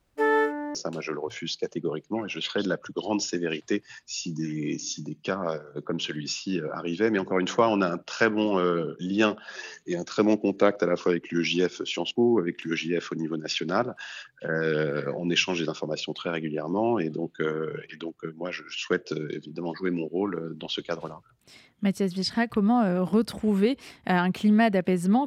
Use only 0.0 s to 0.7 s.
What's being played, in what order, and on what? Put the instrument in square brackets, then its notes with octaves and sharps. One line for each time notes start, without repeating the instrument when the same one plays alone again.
[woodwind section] D4 [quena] A4